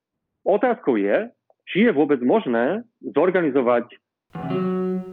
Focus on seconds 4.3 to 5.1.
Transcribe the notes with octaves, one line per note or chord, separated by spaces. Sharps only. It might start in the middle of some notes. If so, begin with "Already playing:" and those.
E2
C3
F#3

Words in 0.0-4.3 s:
Otázkou je, či je vôbec možné zorganizovať